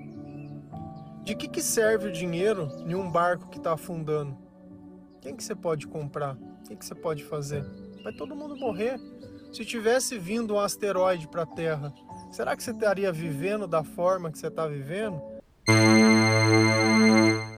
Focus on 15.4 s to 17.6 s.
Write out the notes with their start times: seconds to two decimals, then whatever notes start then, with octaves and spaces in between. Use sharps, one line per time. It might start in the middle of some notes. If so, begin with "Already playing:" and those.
15.66 A2 C7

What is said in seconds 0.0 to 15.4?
De que, que serve o dinheiro em um barco que está afundando? Quem que você pode comprar? O que, que você pode fazer? Vai todo mundo morrer. Se tivesse vindo um asteroide para a Terra, será que você estaria vivendo da forma que você está vivendo?